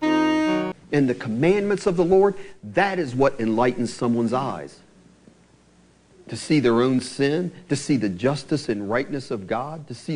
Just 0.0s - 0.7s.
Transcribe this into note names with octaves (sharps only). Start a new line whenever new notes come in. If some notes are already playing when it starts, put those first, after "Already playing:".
F2 D#4
D#3 F#3